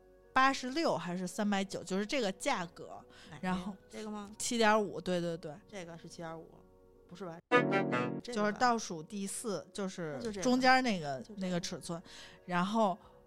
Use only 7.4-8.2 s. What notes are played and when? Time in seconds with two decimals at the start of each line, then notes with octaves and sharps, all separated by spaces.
7.51 D3 F#3 A#3 B3 C#4 E4
7.71 G3
7.91 B2